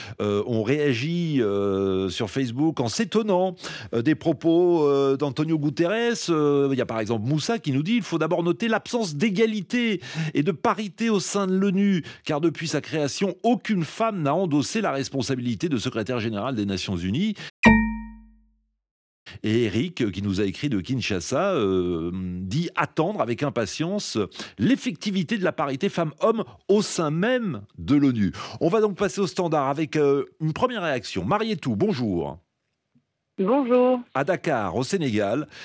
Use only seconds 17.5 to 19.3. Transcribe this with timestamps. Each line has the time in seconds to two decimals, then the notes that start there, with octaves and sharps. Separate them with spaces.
17.63 G1 A3 A#5 A#6 D7